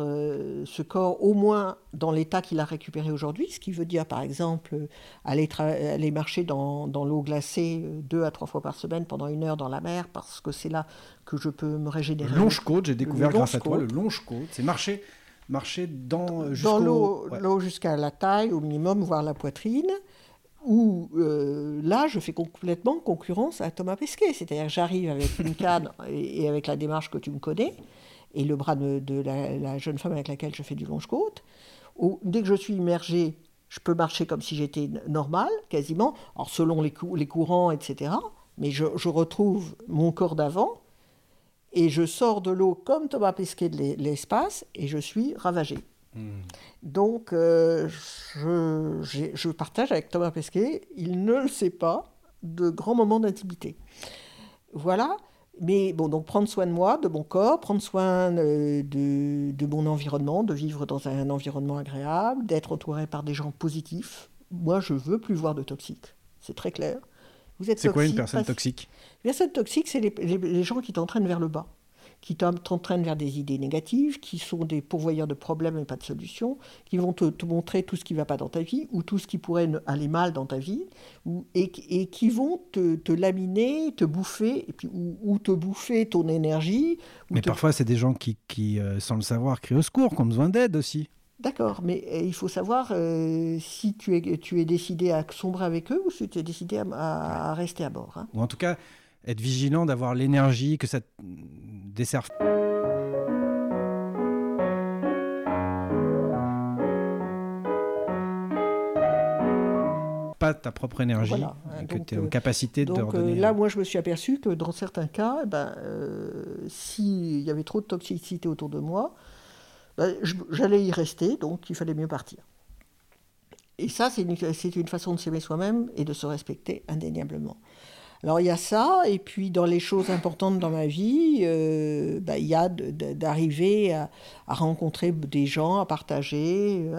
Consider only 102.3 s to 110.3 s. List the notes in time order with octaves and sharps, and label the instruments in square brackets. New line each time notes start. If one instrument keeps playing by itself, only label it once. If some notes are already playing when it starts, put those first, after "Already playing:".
Already playing: [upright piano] D#5
[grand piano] G#3 D#4 [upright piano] D#5
[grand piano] C#3 [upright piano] D#5
[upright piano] C#5
[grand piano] B3 D#4
[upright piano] C#5
[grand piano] F#3 [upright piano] B4
[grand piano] B3 G#4
[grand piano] F#3 [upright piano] C#5
[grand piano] C#4 F#4
[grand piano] F#2 [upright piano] D#5
[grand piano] D#3 G#3 B3
[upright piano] B4
C#5
D#5
[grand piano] B2 [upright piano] F#5
[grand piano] F#3 C#4 G#4 B4
F#3
D#4 G#4 B4
[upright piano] D#5
[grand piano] F#3 [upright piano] C#5
[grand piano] D#4
G#4
[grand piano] D#3 [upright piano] D#5
[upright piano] F#5
D#5
[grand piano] F#3 B3 G#4
[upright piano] C#6
[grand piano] D#3 [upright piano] B5